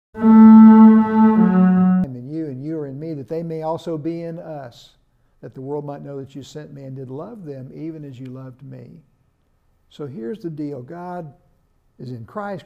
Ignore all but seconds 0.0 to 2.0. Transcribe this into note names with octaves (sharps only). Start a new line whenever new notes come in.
A3
A3
F#3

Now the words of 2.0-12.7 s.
am in you, and you are in me, that they may also be in us, that the world might know that you sent me and did love them even as you loved me. So here's the deal God is in Christ,